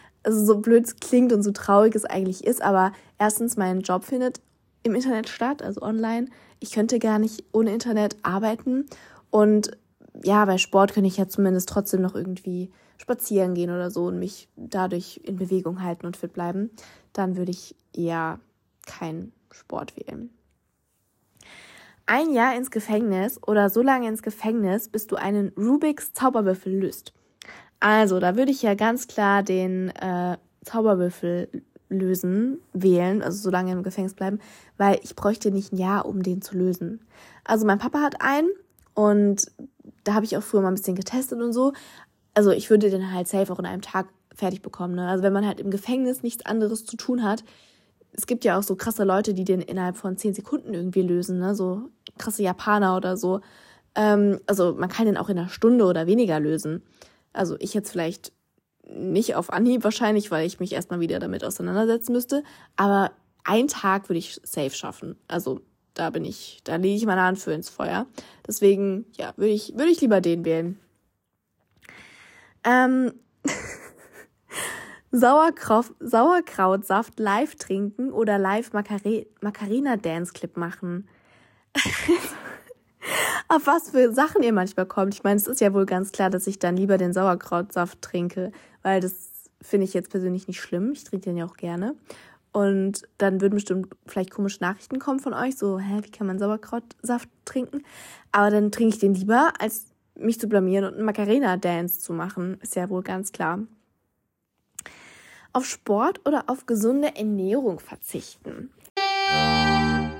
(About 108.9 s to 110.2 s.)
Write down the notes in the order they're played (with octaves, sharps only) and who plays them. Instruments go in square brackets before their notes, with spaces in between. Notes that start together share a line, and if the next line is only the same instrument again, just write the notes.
[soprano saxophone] G4
[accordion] D#2 G6